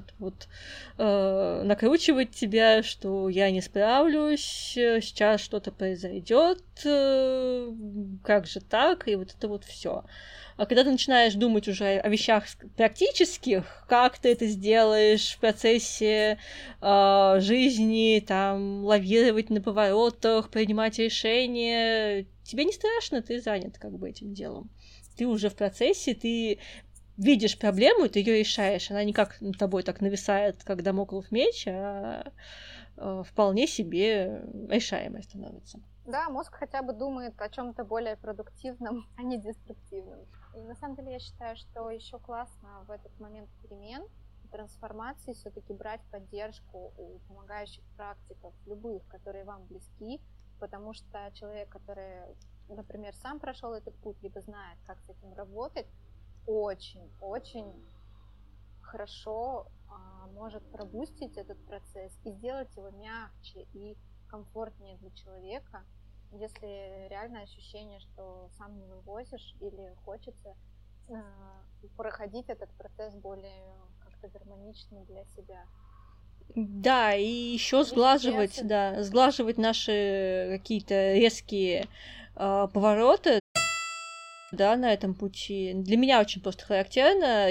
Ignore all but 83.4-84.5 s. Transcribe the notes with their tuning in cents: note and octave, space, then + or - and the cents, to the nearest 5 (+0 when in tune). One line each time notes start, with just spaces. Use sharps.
E5 +15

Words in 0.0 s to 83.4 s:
это вот э, накручивать тебя, что я не справлюсь, сейчас что-то произойдет, э, как же так, и вот это вот все. А когда ты начинаешь думать уже о вещах практических, как ты это сделаешь в процессе э, жизни, там, лавировать на поворотах, принимать решения, тебе не страшно, ты занят как бы этим делом ты уже в процессе, ты видишь проблему, ты ее решаешь. Она не как над тобой так нависает, как домоклов меч, а э, вполне себе решаемой становится. Да, мозг хотя бы думает о чем-то более продуктивном, а не деструктивном. И на самом деле я считаю, что еще классно в этот момент перемен, трансформации все-таки брать поддержку у помогающих практиков, любых, которые вам близки, потому что человек, который например, сам прошел этот путь, либо знает, как с этим работать, очень-очень хорошо а, может пробустить этот процесс и сделать его мягче и комфортнее для человека, если реальное ощущение, что сам не вывозишь или хочется а, проходить этот процесс более как-то гармонично для себя. Да, и еще сглаживать, да, сглаживать наши какие-то резкие повороты,